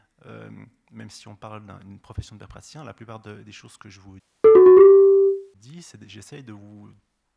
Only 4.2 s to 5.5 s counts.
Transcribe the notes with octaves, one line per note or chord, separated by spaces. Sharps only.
A4
F#4
F#4
G4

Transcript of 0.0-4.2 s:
euh, même si on parle d'une profession de praticien, la plupart des choses que je vous